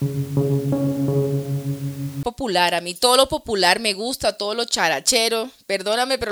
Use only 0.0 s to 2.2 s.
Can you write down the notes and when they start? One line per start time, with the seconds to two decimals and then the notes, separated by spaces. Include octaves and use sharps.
0.02 C#3
0.37 C#3
0.72 C#4
1.08 C#3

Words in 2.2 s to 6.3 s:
popular. A mí todo lo popular me gusta, todo lo charachero. Perdóname, pero